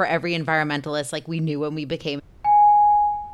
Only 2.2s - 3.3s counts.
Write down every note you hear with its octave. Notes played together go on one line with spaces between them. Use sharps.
G#5